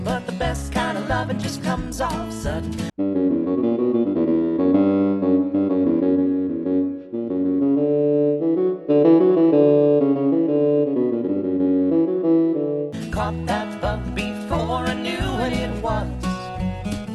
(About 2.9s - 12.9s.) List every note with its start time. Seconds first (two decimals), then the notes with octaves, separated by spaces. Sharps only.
2.98 G2
3.14 F#2
3.30 E2
3.46 F#2
3.57 B2
3.62 A#2
3.78 B2
3.93 A#2
4.05 G2
4.15 E2
4.26 E2
4.58 F#2
4.73 G2
5.21 F#2
5.54 G2
5.69 F#2
5.85 E2
6.01 F#2
6.17 F#2
6.49 E2
6.65 F#2
7.13 A#2
7.29 F#2
7.45 F#2
7.61 C#3
7.76 D3
8.40 E3
8.56 F#3
8.89 D3
9.04 E3
9.20 F#3
9.36 E3
9.52 D3
10.00 C#3
10.15 C#3
10.32 E3
10.48 D3
10.86 C#3
10.95 B2
11.11 A#2
11.23 F#2
11.28 G2
11.43 F#2
11.59 F#2
11.91 E3
12.07 F#3
12.23 E3
12.55 D3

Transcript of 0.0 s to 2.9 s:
But the best kind of loving just comes off sudden.